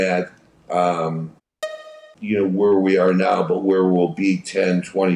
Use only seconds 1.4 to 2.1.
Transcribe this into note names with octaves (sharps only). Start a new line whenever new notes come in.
D#5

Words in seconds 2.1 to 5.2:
you know where we are now, but where we'll be 10, 20